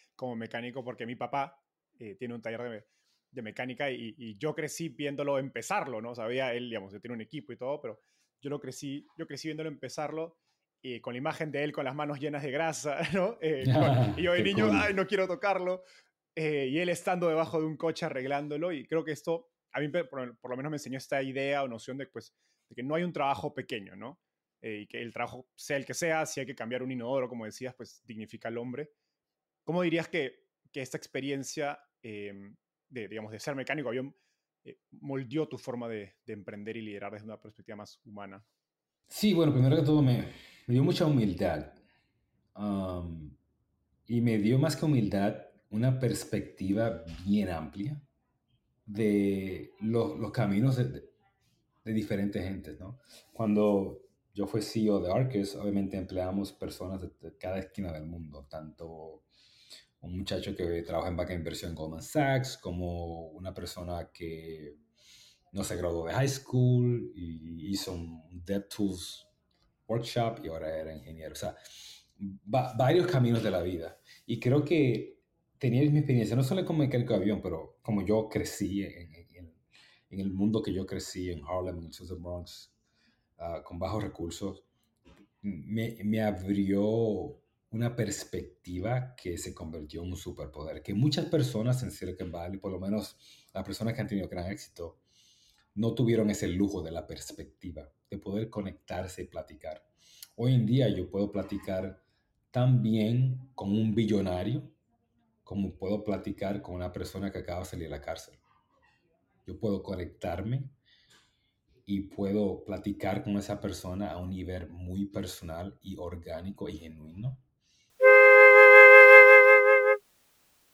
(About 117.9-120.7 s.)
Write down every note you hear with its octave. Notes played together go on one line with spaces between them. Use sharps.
G#4 C5